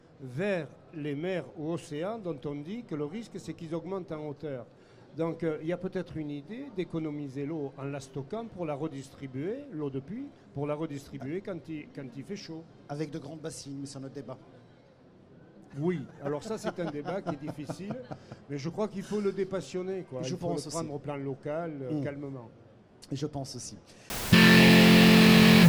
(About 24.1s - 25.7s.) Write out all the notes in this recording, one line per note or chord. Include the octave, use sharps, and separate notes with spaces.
F3 A3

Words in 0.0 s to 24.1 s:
Vers les mers ou océans, dont on dit que le risque, c'est qu'ils augmentent en hauteur. Donc euh, il y a peut-être une idée d'économiser l'eau en la stockant pour la redistribuer, l'eau de pluie, pour la redistribuer quand il, quand il fait chaud. Avec de grandes bassines, mais c'est notre débat. Oui, alors ça c'est un débat qui est difficile, mais je crois qu'il faut le dépassionner. Quoi. Je Il faut pense le prendre au plan local, euh, mmh. calmement. Je pense aussi.